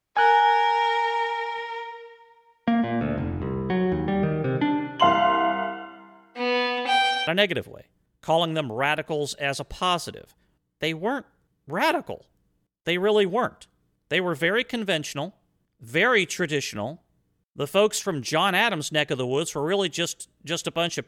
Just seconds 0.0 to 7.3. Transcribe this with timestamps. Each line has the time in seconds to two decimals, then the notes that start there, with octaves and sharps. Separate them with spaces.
0.17 A#4 G#5 F#6
2.68 A#3
2.84 A#2
3.01 D2
3.18 F1
3.42 C2
3.70 F#3
3.92 D#2
4.08 G3
4.23 D#3
4.44 C3
4.61 D4
5.00 C2 F5 C6 F#7
6.37 B3
6.87 G5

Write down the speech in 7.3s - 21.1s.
a negative way, calling them radicals as a positive. They weren't radical. They really weren't. They were very conventional, very traditional. The folks from John Adams' neck of the woods were really just just a bunch of